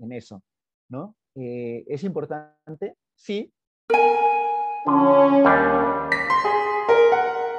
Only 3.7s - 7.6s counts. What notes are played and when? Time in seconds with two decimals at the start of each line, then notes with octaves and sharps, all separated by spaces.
3.90 A#4 G#5
4.87 D3 F3 C#4
5.45 D#2 G3 D4
6.12 B6
6.30 C6
6.45 G#4
6.89 A#4
7.12 F#5